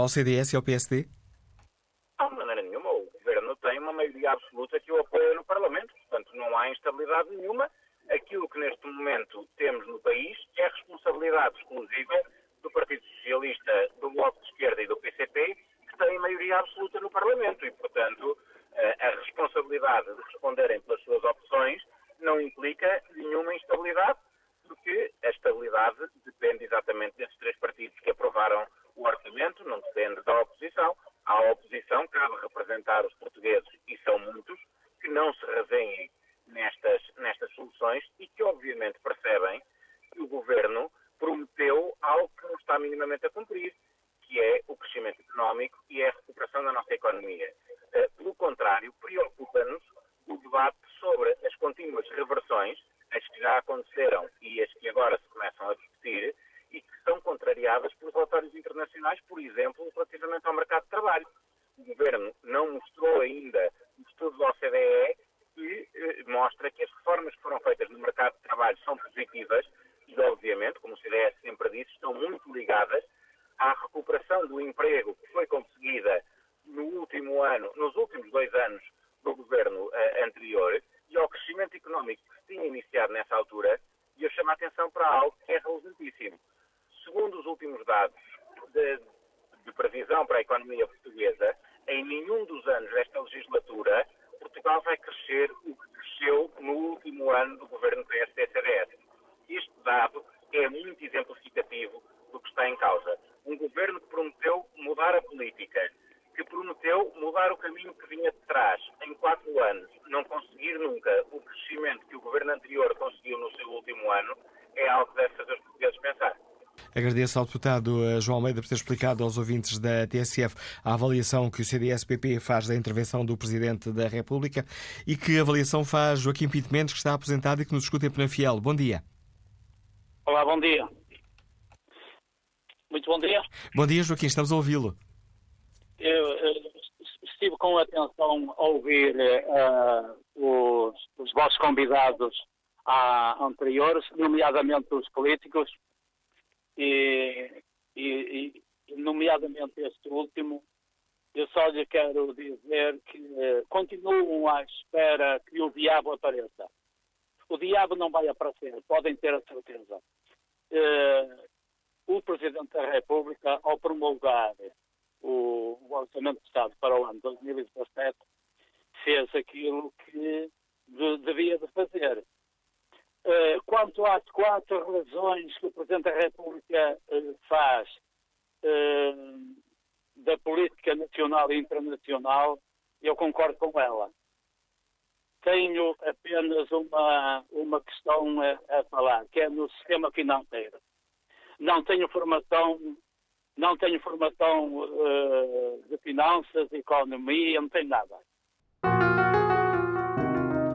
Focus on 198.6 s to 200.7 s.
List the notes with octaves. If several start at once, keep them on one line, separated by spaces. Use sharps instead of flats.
A#2 F3 F#4
F4
F#4
G#4
F#4
F4
F#4
C3 D#3 F#4
F4
D#4